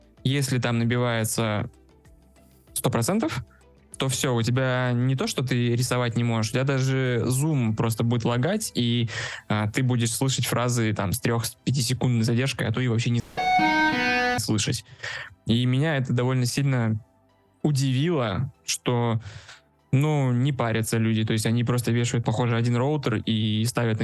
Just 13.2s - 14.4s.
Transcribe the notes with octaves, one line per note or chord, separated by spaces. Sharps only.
F#5
D#4
B3